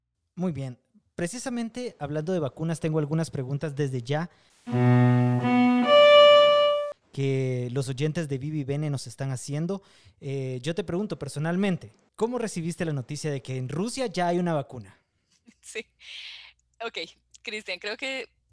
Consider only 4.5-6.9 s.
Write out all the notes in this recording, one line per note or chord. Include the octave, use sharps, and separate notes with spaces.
B2
B3
D5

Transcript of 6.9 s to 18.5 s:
que los oyentes de Vivi Bene nos están haciendo. Eh, yo te pregunto personalmente, ¿cómo recibiste la noticia de que en Rusia ya hay una vacuna? Sí. Ok, Cristian, creo que